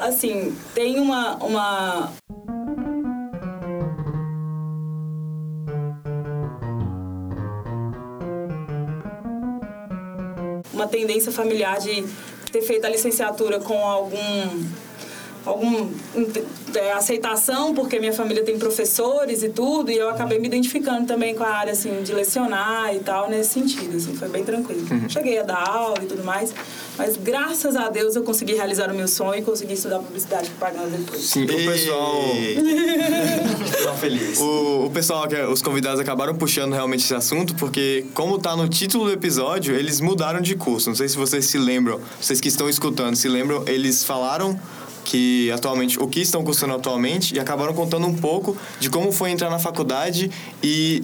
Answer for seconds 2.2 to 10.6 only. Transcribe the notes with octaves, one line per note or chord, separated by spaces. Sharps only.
G#3
A#3
D4
B3
D4
B3
F3
F#3
F3
D#3
D#3
D3
D#3
D3
D3
D3
B2
A#2
F#2
A#2
G#2
A#2
B2
F3
D#3
D3
D#3
G#3
A#3
B3
G#3
F#3
F#3
F3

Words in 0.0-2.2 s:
Assim, tem uma, uma,